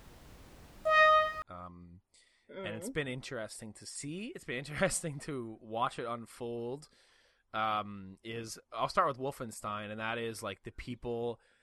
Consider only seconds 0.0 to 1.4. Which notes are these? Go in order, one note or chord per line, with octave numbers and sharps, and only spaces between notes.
D#5